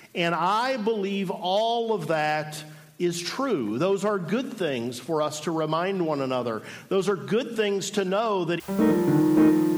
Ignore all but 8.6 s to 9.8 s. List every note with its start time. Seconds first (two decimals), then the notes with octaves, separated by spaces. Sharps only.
8.68 G3
8.79 A3 D#4 A#4
8.89 F3
9.07 D3 D#3
9.36 F3 A3 D#4 A#4